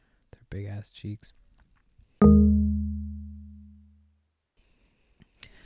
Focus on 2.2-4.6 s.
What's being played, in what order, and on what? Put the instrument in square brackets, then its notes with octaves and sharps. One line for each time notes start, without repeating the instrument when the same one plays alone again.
[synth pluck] D#2 G#3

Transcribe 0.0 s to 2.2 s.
Their big ass cheeks.